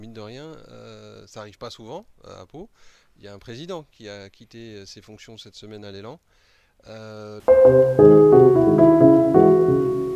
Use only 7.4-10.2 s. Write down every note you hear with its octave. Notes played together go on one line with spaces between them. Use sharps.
C5
C3 C5
D#3 G#3 G#4
C3 F#4
E4
D#3 G#3
E4
C#3 E4
E3 G#3 F#4
C#3